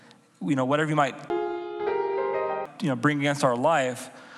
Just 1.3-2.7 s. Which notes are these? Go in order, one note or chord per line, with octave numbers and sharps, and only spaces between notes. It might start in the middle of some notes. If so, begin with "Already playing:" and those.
Already playing: F4 G#4
G#4
G4 A#4
G#4 C5
C5 D#5
D#5 G5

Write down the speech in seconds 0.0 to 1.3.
you know, whatever he might